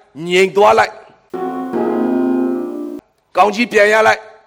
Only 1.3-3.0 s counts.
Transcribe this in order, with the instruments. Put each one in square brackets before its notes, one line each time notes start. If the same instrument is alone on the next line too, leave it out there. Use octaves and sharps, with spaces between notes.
[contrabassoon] F2 [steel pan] F#4
[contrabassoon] C3 [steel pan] A#3 D#4 G#4 [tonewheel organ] C4 [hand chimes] F4
[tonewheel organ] D4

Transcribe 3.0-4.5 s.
ကောင်းကြီးပြန်ရလိုက်